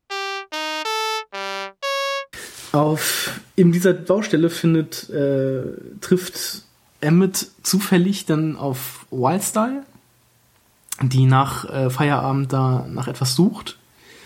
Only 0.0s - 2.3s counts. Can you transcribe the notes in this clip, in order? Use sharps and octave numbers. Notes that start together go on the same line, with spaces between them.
G4
D#4
A4
G3
C#5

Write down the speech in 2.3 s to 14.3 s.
auf in dieser Baustelle findet, äh, trifft Emmett zufällig dann auf Wildstyle, die nach äh, Feierabend da nach etwas sucht.